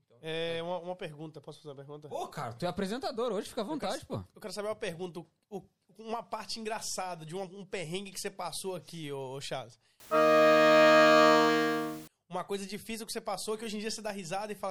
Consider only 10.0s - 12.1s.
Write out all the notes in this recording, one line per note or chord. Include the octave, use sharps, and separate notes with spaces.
D#3 A#3 D#5